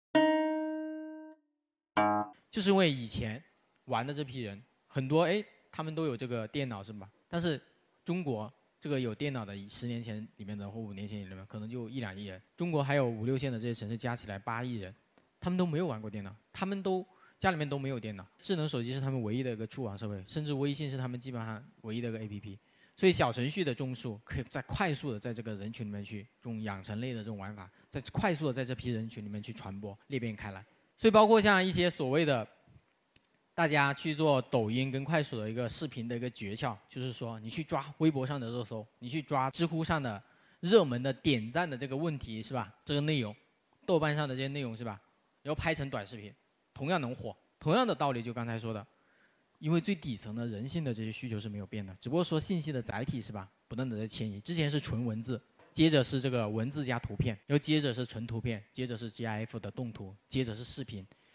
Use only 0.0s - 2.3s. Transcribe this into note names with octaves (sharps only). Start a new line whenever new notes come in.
D#4
G#2